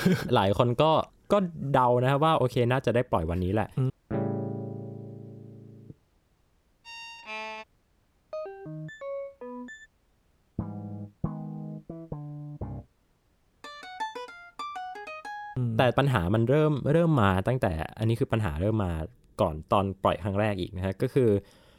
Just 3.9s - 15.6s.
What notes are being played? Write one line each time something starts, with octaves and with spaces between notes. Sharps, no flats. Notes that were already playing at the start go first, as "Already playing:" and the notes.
A2 C#3 G3
A#5
A3
D#5
G4
D#3
A6
C#5
B3
A6
G#2 E3 F#3 G3
D#3 G#3 B3
E3
D3
C2 G2 A#2 C#3
D5
F#5
A5
B4
F5
D6
F#5
G#4
D#5
G#5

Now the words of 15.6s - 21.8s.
แต่ปัญหามันเริ่มเริ่มมาตั้งแต่อันนี้คือปัญหาเริ่มมาก่อนตอนปล่อยครั้งแรกอีกนะฮะก็คือ